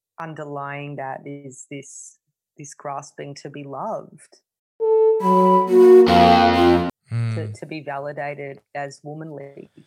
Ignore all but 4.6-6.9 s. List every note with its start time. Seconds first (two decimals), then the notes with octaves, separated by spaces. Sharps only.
4.81 A4
5.21 F#3 B5
5.69 A#3 F#4
6.08 F2 F5
6.55 F4